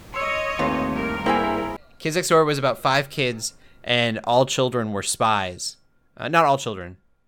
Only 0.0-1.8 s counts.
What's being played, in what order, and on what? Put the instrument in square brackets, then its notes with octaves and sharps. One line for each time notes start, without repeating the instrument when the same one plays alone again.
[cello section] C#5 D#5 [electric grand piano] C6 E6
[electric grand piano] D#2 A3 [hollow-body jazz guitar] C4 B4 [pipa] F4
[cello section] G2 A#4
[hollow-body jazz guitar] A#3 [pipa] C4 E5 G#5 [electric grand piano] E4 G#4 C5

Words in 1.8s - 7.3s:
Kids Next Door was about five kids, and all children were spies. Uh, not all children,